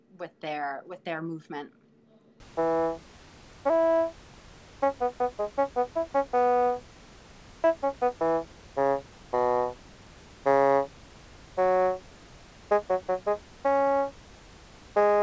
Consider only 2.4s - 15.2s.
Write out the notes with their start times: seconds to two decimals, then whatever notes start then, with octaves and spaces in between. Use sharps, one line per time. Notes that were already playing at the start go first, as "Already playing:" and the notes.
2.57 E3
3.65 C#4
3.70 E4
4.82 C#4
5.01 B3
5.20 B3
5.39 G#3
5.57 C#4
5.76 B3
5.96 E4
6.14 C#4
6.33 B3
7.64 E4
7.83 C#4
8.02 B3
8.20 E3
8.77 C#3
9.33 B2
10.46 C#3
11.58 F#3
12.71 G#3
12.89 F#3
13.08 F#3
13.27 G#3
13.64 C#4
14.96 G#3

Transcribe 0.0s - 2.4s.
with their with their movement.